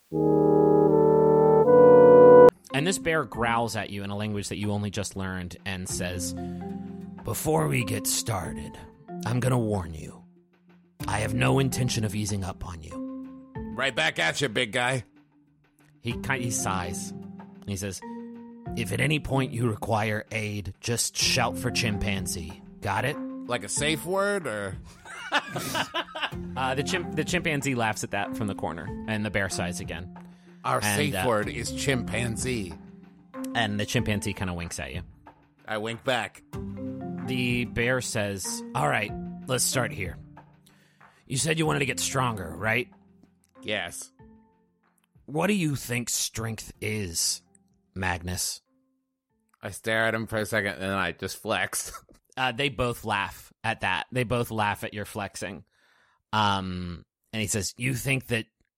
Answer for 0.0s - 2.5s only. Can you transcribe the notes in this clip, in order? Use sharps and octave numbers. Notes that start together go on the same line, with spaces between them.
D#2 D#3 G3 G#4
A4
F#2 D3 F#3 A#3 B4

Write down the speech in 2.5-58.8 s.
And this bear growls at you in a language that you only just learned and says, Before we get started, I'm gonna warn you. I have no intention of easing up on you. Right back at you, big guy. He kind he sighs. And he says, If at any point you require aid, just shout for chimpanzee. Got it? Like a safe word, or Uh, the chimp the chimpanzee laughs at that from the corner, and the bear sighs again. our And, safe uh, word is chimpanzee. And the chimpanzee kind of winks at you. I wink back. The bear says, All right, let's start here. You said you wanted to get stronger, right? Yes. What do you think strength is, Magnus? I stare at him for a second, and then I just flex. Uh, they both laugh at that. They both laugh at your flexing. Um, and he says, "You think that